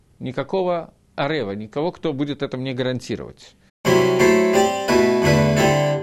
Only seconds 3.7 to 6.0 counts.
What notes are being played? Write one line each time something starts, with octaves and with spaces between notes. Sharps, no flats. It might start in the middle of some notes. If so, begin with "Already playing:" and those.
C2 C3 F#3 C4 E4
F#3 A3 E4 A4 C5
G3 C4 G4 D5
B2 A3 E4 B4
E2 D3 A3 E4 B4
D3 G3 C4 E4 A4